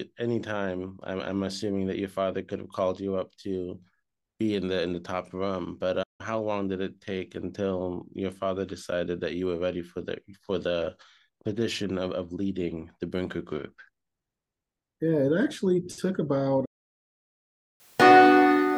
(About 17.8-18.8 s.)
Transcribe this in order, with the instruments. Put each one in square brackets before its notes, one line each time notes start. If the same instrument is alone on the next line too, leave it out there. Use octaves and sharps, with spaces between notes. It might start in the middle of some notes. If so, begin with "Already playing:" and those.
[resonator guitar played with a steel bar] B3 D4 F#4